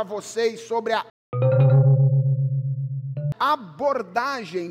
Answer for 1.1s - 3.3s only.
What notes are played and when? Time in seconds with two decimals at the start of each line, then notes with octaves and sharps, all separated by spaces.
1.33 B2
1.42 C3
1.52 C#3
1.61 C3
1.70 C#3
3.17 D3